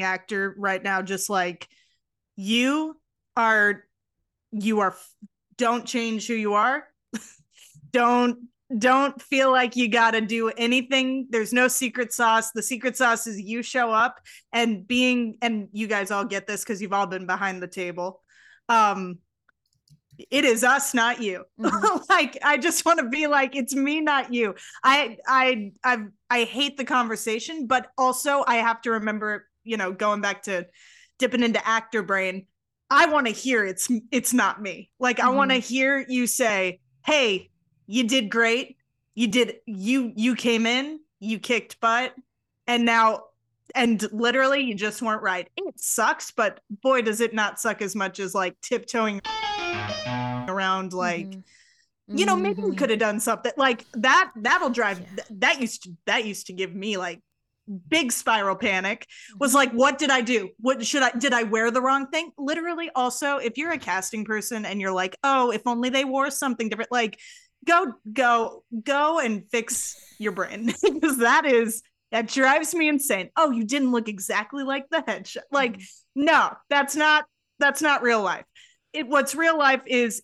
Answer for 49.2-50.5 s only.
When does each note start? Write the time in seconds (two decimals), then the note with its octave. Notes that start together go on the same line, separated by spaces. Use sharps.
49.26 A4
49.43 G#4
49.58 F4
49.73 G#2
49.89 D#5
50.06 B2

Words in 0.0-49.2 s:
actor right now just like you are you are don't change who you are. don't don't feel like you got to do anything. There's no secret sauce. The secret sauce is you show up and being and you guys all get this cuz you've all been behind the table. Um it is us not you mm-hmm. like i just want to be like it's me not you i i i i hate the conversation but also i have to remember you know going back to dipping into actor brain i want to hear it's it's not me like mm-hmm. i want to hear you say hey you did great you did you you came in you kicked butt and now and literally you just weren't right it sucks but boy does it not suck as much as like tiptoeing